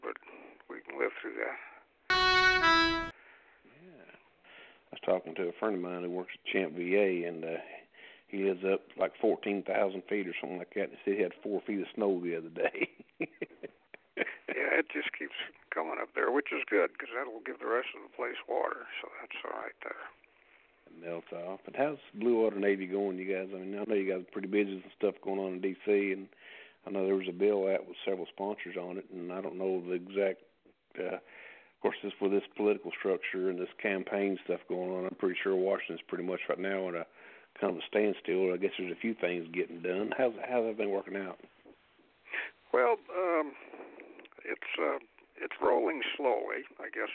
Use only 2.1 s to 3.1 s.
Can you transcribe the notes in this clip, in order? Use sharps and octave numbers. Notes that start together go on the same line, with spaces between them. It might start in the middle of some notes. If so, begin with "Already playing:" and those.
Already playing: F#4
E4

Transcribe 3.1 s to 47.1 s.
Yeah, I was talking to a friend of mine who works at CHAMPVA, and uh, he is up like fourteen thousand feet or something like that. And he said he had four feet of snow the other day. yeah, it just keeps coming up there, which is good because that'll give the rest of the place water. So that's all right there. It melts off. But how's Blue Water Navy going, you guys? I mean, I know you guys are pretty busy with stuff going on in D.C. and I know there was a bill out with several sponsors on it, and I don't know the exact. Uh, of course, this with this political structure and this campaign stuff going on, I'm pretty sure Washington's pretty much right now in a kind of a standstill. I guess there's a few things getting done. How's how's that been working out? Well, um, it's uh, it's rolling slowly. I guess